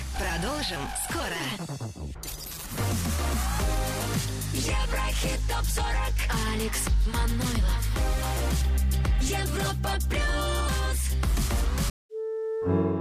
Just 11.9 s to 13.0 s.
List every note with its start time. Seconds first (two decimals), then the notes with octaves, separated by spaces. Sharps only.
12.11 A4
12.63 F#2 E3